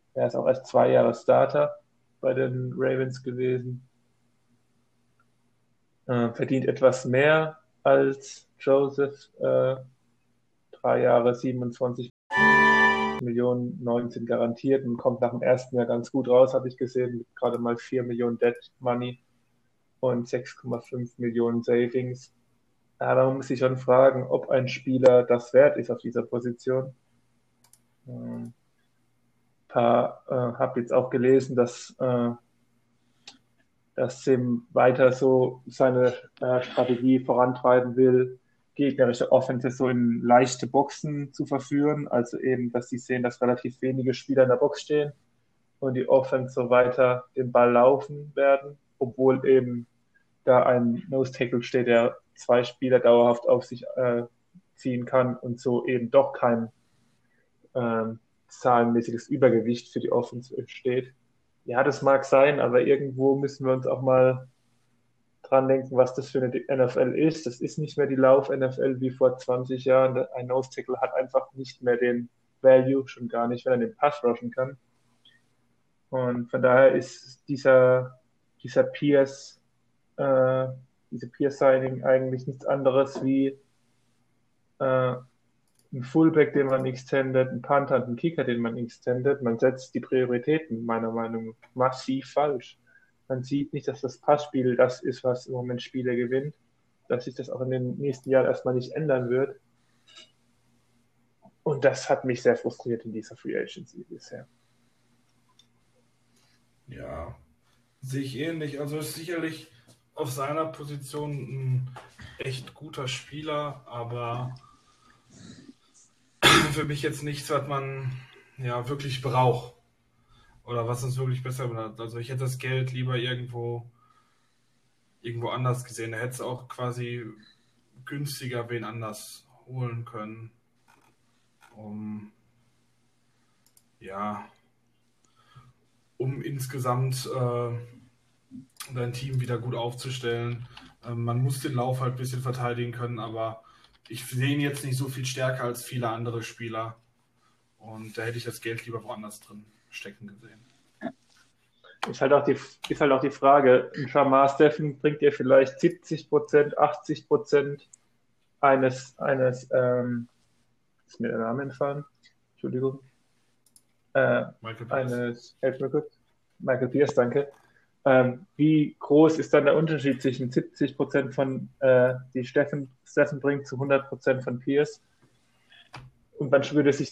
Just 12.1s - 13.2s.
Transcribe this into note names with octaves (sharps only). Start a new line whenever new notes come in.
D2 G4 A5 B5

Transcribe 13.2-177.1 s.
Millionen, 19 garantiert und kommt nach dem ersten Jahr ganz gut raus, habe ich gesehen, mit gerade mal 4 Millionen Dead Money und 6,5 Millionen Savings. Aber man muss sich schon fragen, ob ein Spieler das wert ist auf dieser Position. Ähm, paar, äh, habe jetzt auch gelesen, dass, äh, dass Sim weiter so seine äh, Strategie vorantreiben will, gegnerische Offenses so in leichte Boxen zu verführen. Also eben, dass sie sehen, dass relativ wenige Spieler in der Box stehen und die Offense so weiter den Ball laufen werden, obwohl eben da ein Nose Tackle steht, der zwei Spieler dauerhaft auf sich äh, ziehen kann und so eben doch kein ähm, zahlenmäßiges Übergewicht für die Offense steht. Ja, das mag sein, aber irgendwo müssen wir uns auch mal dran denken, was das für eine NFL ist. Das ist nicht mehr die Lauf-NFL wie vor 20 Jahren. Ein Nose-Tackle hat einfach nicht mehr den Value, schon gar nicht, wenn er den Pass rushen kann. Und von daher ist dieser, dieser Pierce, äh, diese Pierce-Signing eigentlich nichts anderes wie äh, ein Fullback, den man extendet, ein Panther und ein Kicker, den man extendet. Man setzt die Prioritäten meiner Meinung nach massiv falsch. Man sieht nicht, dass das Passspiel das ist, was im Moment Spiele gewinnt, dass sich das auch in den nächsten Jahren erstmal nicht ändern wird. Und das hat mich sehr frustriert in dieser Free Agency bisher. Ja, sehe ich ähnlich. Also ist sicherlich auf seiner Position ein echt guter Spieler, aber für mich jetzt nichts, was man ja wirklich braucht. Oder was uns wirklich besser macht. Also ich hätte das Geld lieber irgendwo irgendwo anders gesehen. Er hätte es auch quasi günstiger wen anders holen können. Um ja, um insgesamt äh, dein Team wieder gut aufzustellen Ähm, man muss den Lauf halt ein bisschen verteidigen können, aber ich sehe ihn jetzt nicht so viel stärker als viele andere Spieler. Und da hätte ich das Geld lieber woanders drin stecken gesehen. Ist halt auch die, ist halt auch die Frage, ein Shamar Steffen bringt dir vielleicht 70 Prozent, 80 Prozent eines, eines, ähm, ist mir der Name entfallen? Entschuldigung. Äh, eines, helf mir kurz. Michael Pierce, danke. Ähm, wie groß ist dann der Unterschied zwischen 70 Prozent von, äh, die Steffen, Steffen bringt, zu 100 Prozent von Pierce? Und man würde sich